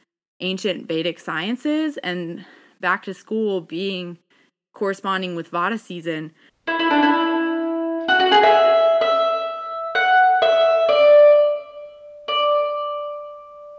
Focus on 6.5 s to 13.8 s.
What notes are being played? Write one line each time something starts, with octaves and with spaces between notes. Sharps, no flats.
E4
E4
D4
E4
F#4
F#4
G#4
E5
E5
F#5
E5
D5
D5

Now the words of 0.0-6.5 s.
ancient Vedic sciences and back to school being corresponding with Vata season